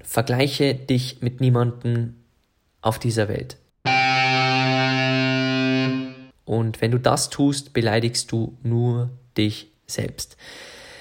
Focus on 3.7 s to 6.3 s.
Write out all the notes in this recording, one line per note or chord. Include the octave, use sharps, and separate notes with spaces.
C3 G5